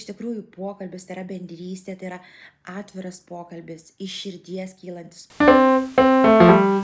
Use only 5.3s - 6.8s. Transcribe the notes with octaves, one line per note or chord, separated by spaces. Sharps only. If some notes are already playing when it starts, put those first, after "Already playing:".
D4
C4
C4
A3
F3
G3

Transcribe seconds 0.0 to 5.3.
iš tikrųjų pokalbis, tai yra bendrystė, tai yra atviras pokalbis, iš širdies kylantis